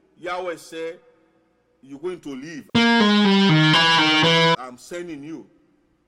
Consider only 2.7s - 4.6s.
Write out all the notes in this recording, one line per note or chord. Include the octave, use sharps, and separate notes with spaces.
A#3
G#3
G3
D#3
E3
D#3
E3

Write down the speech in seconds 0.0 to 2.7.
Yahweh said, You're going to leave.